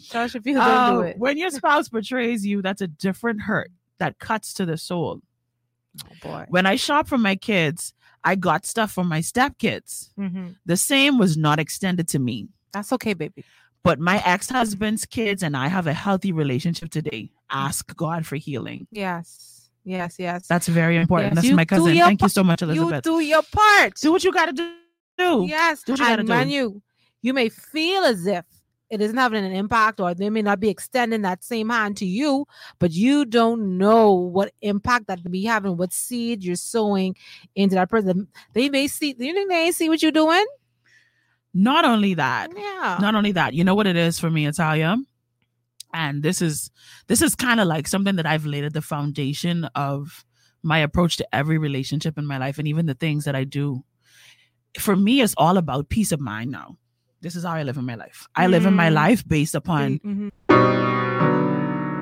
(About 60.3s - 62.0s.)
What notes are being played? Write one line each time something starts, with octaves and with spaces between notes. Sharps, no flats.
B2 G3 C4 D#4
D3 F#3 B3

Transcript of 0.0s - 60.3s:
Tell Shafiel don't do Uh, it. when your spouse betrays you, that's a different hurt that cuts to the soul. Oh boy. When I shop for my kids, I got stuff for my stepkids. Mhm. The same was not extended to me. That's okay, baby. But my ex husband's kids and I have a healthy relationship today. Ask God for healing. Yes. Yes, yes. That's very important. Yes, That's you my cousin. Thank you so much, Elizabeth. you do your part. Do what you got to do. Yes, Do what you gotta and do. you you may feel as if it isn't having an impact, or they may not be extending that same hand to you, but you don't know what impact that be having, what seed you're sowing into that person. They may see. Do you think they see what you're doing? Not only that, Yeah. not only that, you know what it is for me, Italia? And this is this is kind of like something that I've laid at the foundation of my approach to every relationship in my life and even the things that I do. For me, it's all about peace of mind now. This is how I live in my life. I live in my Mm. life based upon Mhm.